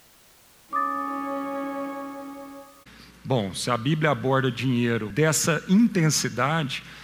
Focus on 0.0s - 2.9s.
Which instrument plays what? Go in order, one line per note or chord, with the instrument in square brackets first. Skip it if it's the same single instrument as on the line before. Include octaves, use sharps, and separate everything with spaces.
[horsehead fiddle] C#4 C#5 [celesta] D6 D#6 A6